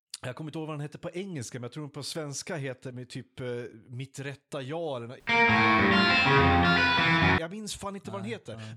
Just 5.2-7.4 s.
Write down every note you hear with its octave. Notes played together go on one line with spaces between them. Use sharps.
A#3
A2
G2
F4
C4
C#3
F2
F4
B4
E3
F#2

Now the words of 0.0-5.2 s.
Jag kommer inte ihåg vad den hette på engelska, men jag tror den på svenska heter med typ eh, Mitt rätta jag.